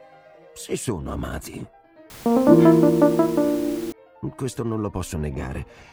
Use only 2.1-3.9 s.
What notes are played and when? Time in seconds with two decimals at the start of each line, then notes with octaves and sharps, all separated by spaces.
2.26 A#3
2.37 C4
2.47 E3 A#3 D4 F4
2.65 E4
2.83 D4
3.02 D4
3.19 E4
3.38 D4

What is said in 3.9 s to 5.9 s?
Questo non lo posso negare.